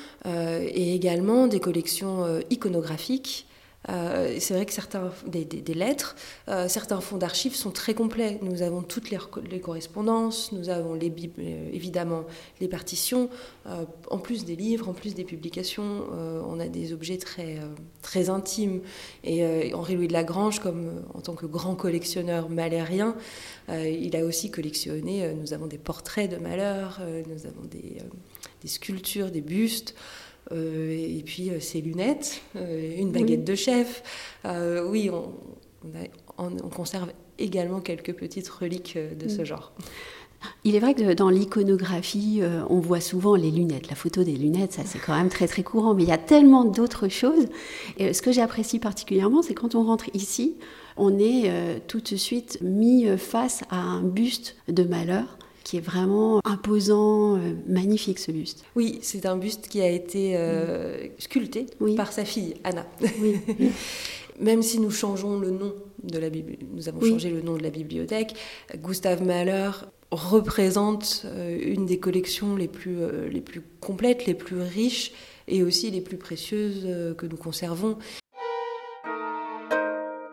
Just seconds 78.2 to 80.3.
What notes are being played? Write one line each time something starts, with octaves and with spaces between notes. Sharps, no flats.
A#4 B4 G5
A3 D#4 A#4
D#4 A#4 C5 D#5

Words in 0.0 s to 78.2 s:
et également des collections iconographiques Euh, c'est vrai que certains des, lettres, euh, certains fonds d'archives sont très complets. Nous avons toutes les, correspondances, nous avons les, évidemment les partitions, en plus des livres, en plus des publications, on a des objets très très intimes. Et Henri Louis de Lagrange, comme en tant que grand collectionneur malérien, il a aussi collectionné. nous avons des portraits de malheur, nous avons des sculptures, des bustes. Euh, et puis euh, ses lunettes, euh, une baguette de chef. oui, on, conserve également quelques petites reliques de ce mm. genre. Il est vrai que dans l'iconographie, on voit souvent les lunettes. La photo des lunettes, ça c'est quand même très très courant. Mais il y a tellement d'autres choses. Et ce que j'apprécie particulièrement, c'est quand on rentre ici, on est tout de suite mis face à un buste de malheur qui est vraiment imposant, euh, magnifique ce buste. Oui, c'est un buste qui a été euh, sculpté par sa fille Anna. Oui. Même si nous changeons le nom de la nous avons changé le nom de la bibliothèque, Gustave Mahler représente euh, une des collections les plus, les plus complètes, les plus riches et aussi les plus précieuses que nous conservons.